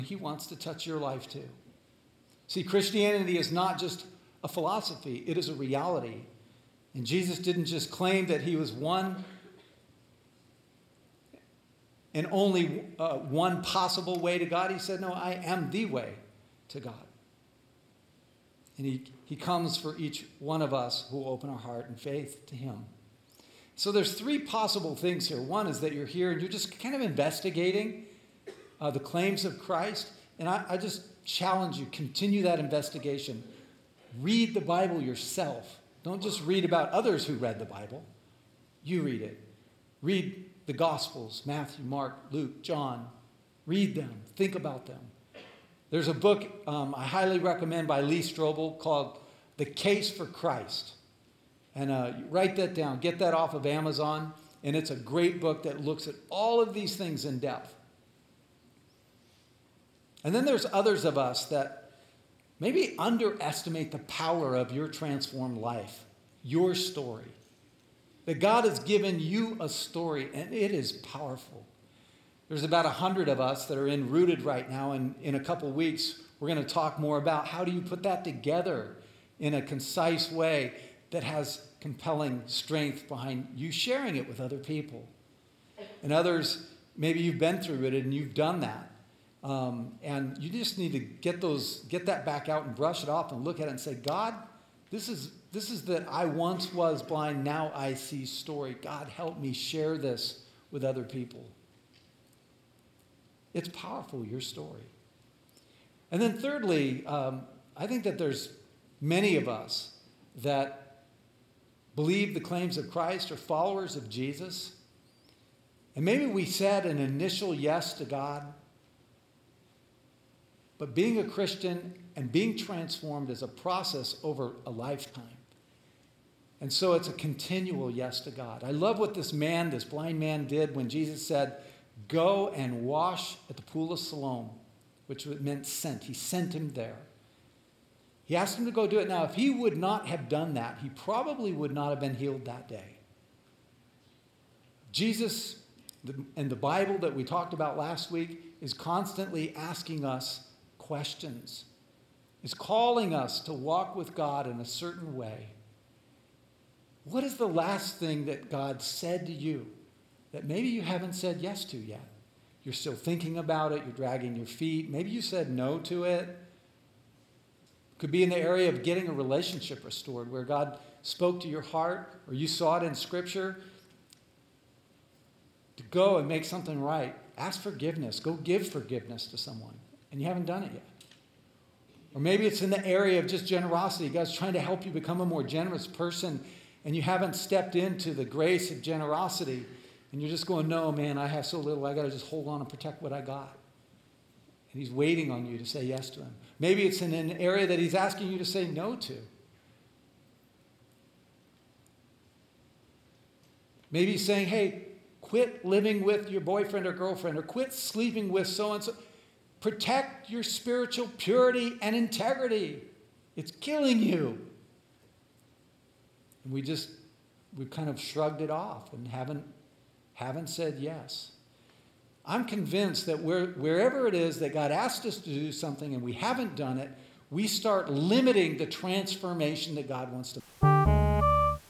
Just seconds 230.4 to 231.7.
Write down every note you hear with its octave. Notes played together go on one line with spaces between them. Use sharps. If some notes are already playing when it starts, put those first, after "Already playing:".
D3 G4
D2 G#3
D5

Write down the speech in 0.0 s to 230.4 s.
he wants to touch your life too. See, Christianity is not just a philosophy, it is a reality. And Jesus didn't just claim that he was one and only uh, one possible way to God. He said, No, I am the way to God. And he, he comes for each one of us who open our heart and faith to him. So there's three possible things here. One is that you're here and you're just kind of investigating uh, the claims of Christ. And I, I just challenge you, continue that investigation. Read the Bible yourself. Don't just read about others who read the Bible. You read it. Read the Gospels Matthew, Mark, Luke, John. Read them. Think about them. There's a book um, I highly recommend by Lee Strobel called The Case for Christ. And uh, write that down, get that off of Amazon. And it's a great book that looks at all of these things in depth. And then there's others of us that maybe underestimate the power of your transformed life, your story. That God has given you a story, and it is powerful. There's about a 100 of us that are in Rooted right now, and in a couple weeks, we're going to talk more about how do you put that together in a concise way that has compelling strength behind you sharing it with other people. And others, maybe you've been through it and you've done that. Um, and you just need to get those, get that back out and brush it off and look at it and say, God, this is this is that I once was blind, now I see story. God help me share this with other people. It's powerful, your story. And then, thirdly, um, I think that there's many of us that believe the claims of Christ or followers of Jesus. And maybe we said an initial yes to God. But being a Christian and being transformed is a process over a lifetime. And so it's a continual yes to God. I love what this man, this blind man, did when Jesus said, Go and wash at the pool of Siloam, which meant sent. He sent him there. He asked him to go do it. Now, if he would not have done that, he probably would not have been healed that day. Jesus and the Bible that we talked about last week is constantly asking us questions, is calling us to walk with God in a certain way. What is the last thing that God said to you that maybe you haven't said yes to yet? You're still thinking about it, you're dragging your feet. Maybe you said no to it. Could be in the area of getting a relationship restored where God spoke to your heart or you saw it in Scripture. To go and make something right, ask forgiveness, go give forgiveness to someone, and you haven't done it yet. Or maybe it's in the area of just generosity. God's trying to help you become a more generous person, and you haven't stepped into the grace of generosity and you're just going, no, man, I have so little, I got to just hold on and protect what I got. And he's waiting on you to say yes to him. Maybe it's in an area that he's asking you to say no to. Maybe he's saying, hey, quit living with your boyfriend or girlfriend, or quit sleeping with so and so. Protect your spiritual purity and integrity. It's killing you. And we just, we've kind of shrugged it off and haven't haven't said yes. I'm convinced that where, wherever it is that God asked us to do something and we haven't done it, we start limiting the transformation that God wants to